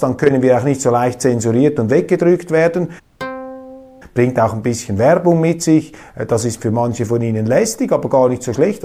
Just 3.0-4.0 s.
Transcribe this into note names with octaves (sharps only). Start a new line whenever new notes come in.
C4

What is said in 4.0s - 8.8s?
Bringt auch ein bisschen Werbung mit sich. Äh, das ist für manche von Ihnen lästig, aber gar nicht so schlecht.